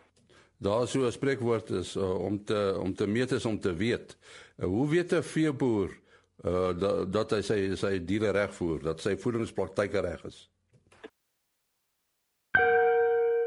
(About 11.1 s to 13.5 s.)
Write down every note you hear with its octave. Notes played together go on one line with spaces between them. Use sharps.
A#4 F#5 G6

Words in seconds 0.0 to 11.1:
Daar so 'n spreekwoord is uh, om te om te meet is om te weet. Uh, hoe weet 'n veeboer uh, dat dat hy sy sy diere reg voer, dat sy voedingspraktyke reg is?